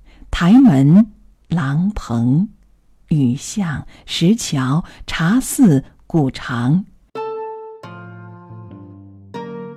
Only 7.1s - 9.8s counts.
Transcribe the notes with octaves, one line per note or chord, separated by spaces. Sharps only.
A4 A5
A2 F3
A2
G2 B3 D4
D3 F#3 A#3 C#4 A#4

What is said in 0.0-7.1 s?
台门、廊棚。雨巷、石桥、茶肆、古长，